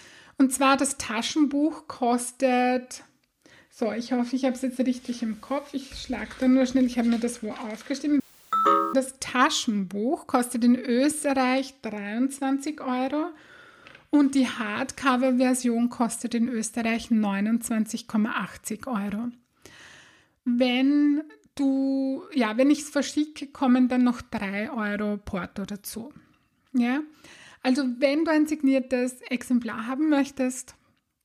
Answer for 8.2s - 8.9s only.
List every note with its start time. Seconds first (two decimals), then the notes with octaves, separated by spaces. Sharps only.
8.53 E6
8.65 E4 G#4 C#5 C#6 D#6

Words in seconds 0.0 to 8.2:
Und zwar das Taschenbuch kostet, so, ich hoffe, ich habe es jetzt richtig im Kopf. Ich schlage da nur schnell, ich habe mir das wo aufgeschrieben.